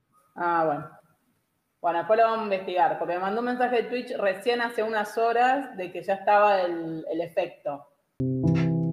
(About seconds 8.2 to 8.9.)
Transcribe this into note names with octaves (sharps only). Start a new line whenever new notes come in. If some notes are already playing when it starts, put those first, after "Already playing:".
Already playing: C3
E3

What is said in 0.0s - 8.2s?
Ah, bueno. Bueno, después lo vamos a investigar, porque me mandó un mensaje de Twitch recién hace unas horas de que ya estaba el, el efecto.